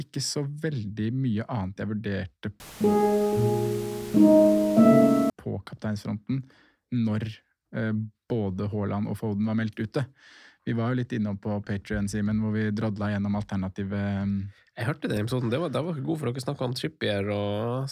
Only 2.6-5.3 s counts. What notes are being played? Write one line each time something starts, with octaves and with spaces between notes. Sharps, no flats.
G#3 G#4
A#2 G#4
G#3 D#4
C#3 A3 A#3 E5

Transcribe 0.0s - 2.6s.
ikke så veldig mye annet jeg vurderte